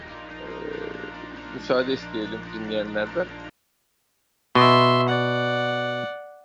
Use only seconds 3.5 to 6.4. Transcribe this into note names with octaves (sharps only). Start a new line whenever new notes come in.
B2 E5 C6
D5 F#5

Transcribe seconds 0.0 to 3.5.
Ee, müsaade isteyelim dinleyenlerden.